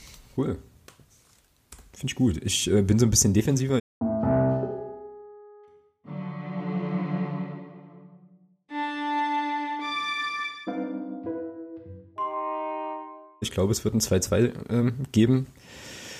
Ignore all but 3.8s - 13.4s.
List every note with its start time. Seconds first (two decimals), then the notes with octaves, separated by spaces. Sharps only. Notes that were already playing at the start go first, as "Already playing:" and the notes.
4.01 A2
4.23 C2
4.63 G#4
6.06 D3 F3 F#3
8.71 D4 A5
9.82 D6 A6
10.67 G3 C4 D4 D#4 B4 F5
11.26 E4 B4
11.86 F#2
12.18 D#4 G4 C6